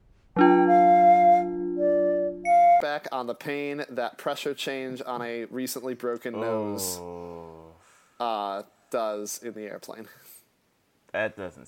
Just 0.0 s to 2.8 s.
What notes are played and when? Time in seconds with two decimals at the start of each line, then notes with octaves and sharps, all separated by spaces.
0.36 F#3 D4 F4 G5
0.67 F5
1.77 D5
2.45 F5 C#7